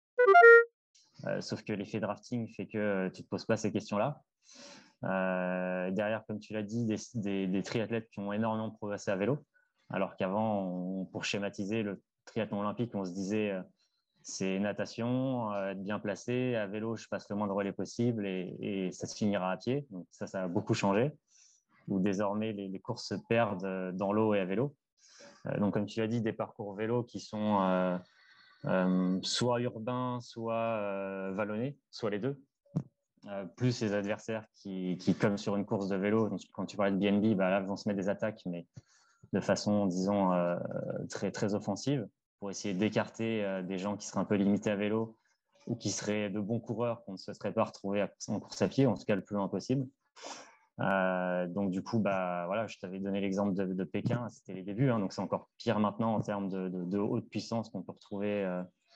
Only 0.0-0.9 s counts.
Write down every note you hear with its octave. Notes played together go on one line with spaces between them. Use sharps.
B4
G4
F5
A#4